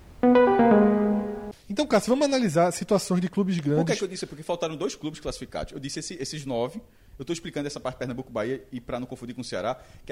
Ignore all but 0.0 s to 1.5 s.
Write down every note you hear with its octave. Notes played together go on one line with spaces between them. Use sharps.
B3
B4
G4
A#3
G#3